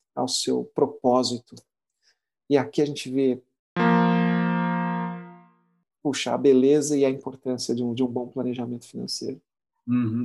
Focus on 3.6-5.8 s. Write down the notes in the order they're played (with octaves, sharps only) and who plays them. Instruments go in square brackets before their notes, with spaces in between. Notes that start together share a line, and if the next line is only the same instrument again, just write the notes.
[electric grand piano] F3 A#3